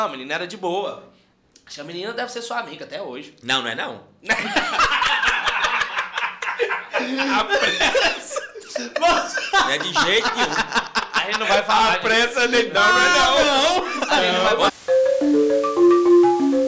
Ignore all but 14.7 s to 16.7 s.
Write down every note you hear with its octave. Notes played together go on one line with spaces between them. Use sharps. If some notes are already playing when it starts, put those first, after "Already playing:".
C5
C#5
D4
A4
C#5
D6
F4
D6
F4
G#5
C#4
C5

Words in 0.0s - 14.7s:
A menina era de boa. Acho que a menina deve ser sua amiga até hoje. Não, não é não. Não é de jeito nenhum. A gente não vai falar. A pressa dele não, não, não. A gente não vai falar.